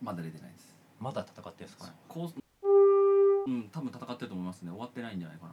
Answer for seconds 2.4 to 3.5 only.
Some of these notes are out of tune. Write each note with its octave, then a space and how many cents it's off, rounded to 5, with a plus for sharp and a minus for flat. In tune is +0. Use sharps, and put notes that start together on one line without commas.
G4 +20